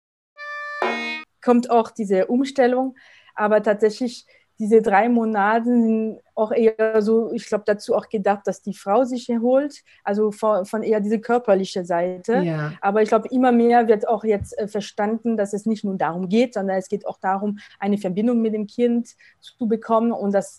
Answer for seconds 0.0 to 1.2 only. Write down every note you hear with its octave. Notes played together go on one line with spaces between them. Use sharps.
D5
A#3 D#4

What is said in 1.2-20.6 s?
kommt auch diese Umstellung. Aber tatsächlich diese drei Monate sind auch eher so, ich glaube, dazu auch gedacht, dass die Frau sich erholt, also von, von eher diese körperliche Seite. Ja. Aber ich glaube, immer mehr wird auch jetzt äh, verstanden, dass es nicht nur darum geht, sondern es geht auch darum, eine Verbindung mit dem Kind zu bekommen und dass